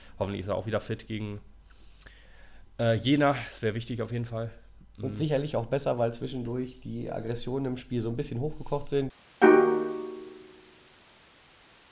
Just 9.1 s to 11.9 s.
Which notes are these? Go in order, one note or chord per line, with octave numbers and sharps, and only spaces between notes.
A#3 D#4 F#4 G4 F#5 G5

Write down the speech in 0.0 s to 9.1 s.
Hoffentlich ist er auch wieder fit gegen äh, Jena. Das wäre wichtig auf jeden Fall. Und mhm. sicherlich auch besser, weil zwischendurch die Aggressionen im Spiel so ein bisschen hochgekocht sind.